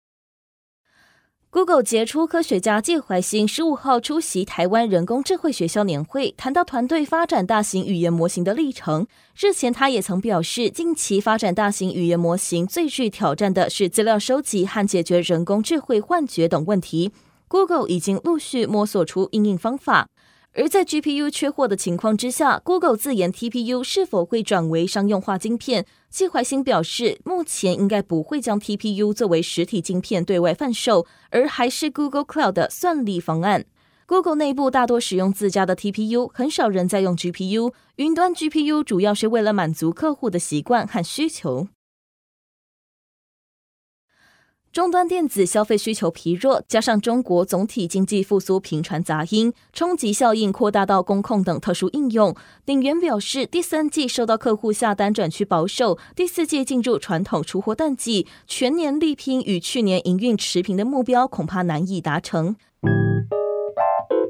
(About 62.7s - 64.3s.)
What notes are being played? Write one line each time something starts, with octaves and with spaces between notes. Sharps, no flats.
A#1 A2 D3 F3 G4 G#6
G#4 D5 D#5
D5 E5 F5 G5 A5 C6
E4 F#4 A4 B4 C5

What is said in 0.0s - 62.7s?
Google 杰出科学家谢怀新十五号出席台湾人工智慧学校年会，谈到团队发展大型语言模型的历程。日前，他也曾表示，近期发展大型语言模型最具挑战的是资料收集和解决人工智慧幻觉等问题。Google 已经陆续摸索出应用方法。而在 GPU 缺货的情况之下，Google 自研 TPU 是否会转为商用化晶片？季怀欣表示，目前应该不会将 TPU 作为实体晶片对外贩售，而还是 Google Cloud 的算力方案。Google 内部大多使用自家的 TPU，很少人在用 GPU。云端 GPU 主要是为了满足客户的习惯和需求。终端电子消费需求疲弱，加上中国总体经济复苏频传杂音，冲击效应扩大到工控等特殊应用。鼎元表示，第三季受到客户下单转趋保守，第四季进入传统出货淡季，全年力拼与去年营运持平的目标，恐怕难以达成。